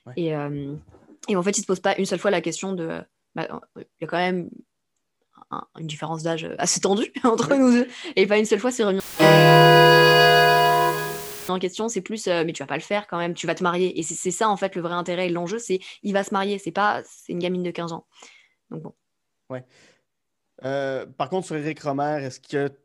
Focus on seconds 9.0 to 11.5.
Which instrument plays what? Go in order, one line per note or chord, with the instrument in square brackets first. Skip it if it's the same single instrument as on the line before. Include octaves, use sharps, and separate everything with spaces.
[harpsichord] D#3 G3 [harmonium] F4 B4 [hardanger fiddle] G#4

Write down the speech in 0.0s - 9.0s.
Et, euh, et, en fait il ne se pose pas une seule fois la question de. Bah, il y a quand même une différence d'âge assez tendue entre nous deux, et pas une seule fois c'est remis